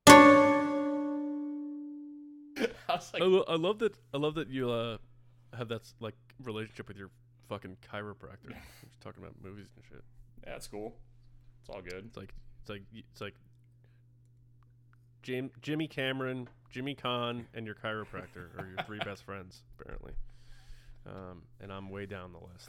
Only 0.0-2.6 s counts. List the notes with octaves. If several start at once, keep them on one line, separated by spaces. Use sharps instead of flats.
D4 C#5